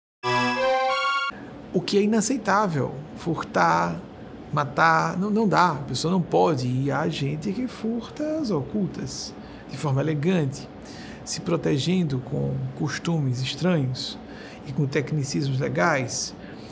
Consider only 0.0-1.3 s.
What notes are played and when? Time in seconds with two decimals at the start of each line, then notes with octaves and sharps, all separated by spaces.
0.23 B2 B5 D6 G#6 E7
0.55 C5 G5
0.88 C#6 F6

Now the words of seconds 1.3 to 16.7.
o que é inaceitável. Furtar, matar, não, não dá. A pessoa não pode. E há gente que furta as ocultas de forma elegante, se protegendo com costumes estranhos e com tecnicismos legais,